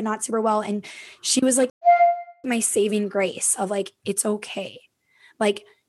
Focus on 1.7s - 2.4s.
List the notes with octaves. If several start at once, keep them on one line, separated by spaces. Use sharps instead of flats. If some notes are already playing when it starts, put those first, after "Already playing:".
F5